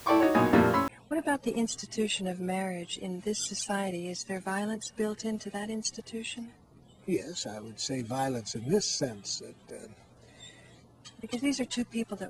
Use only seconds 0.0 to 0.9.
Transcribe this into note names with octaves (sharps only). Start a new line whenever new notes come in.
E4 A4 D5 G5 C#6 D6
D#4 F#4 C#5
A#1 B2 F#3 D#4 G#5 D#6
F2 A#2 F3 G3 A3 A#3
C#4 B5 C6 E6